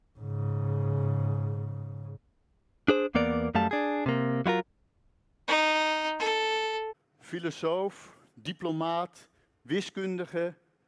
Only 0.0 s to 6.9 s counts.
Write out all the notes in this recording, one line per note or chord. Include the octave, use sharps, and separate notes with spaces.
G#2 C#3
D4 G#4 C5
E2 A#3 B3 A#4 D5
F#2 G3 A3 F5 A5
D4 G#4
C3 A#3
F#3 E4 F4 A#4
D#4
A4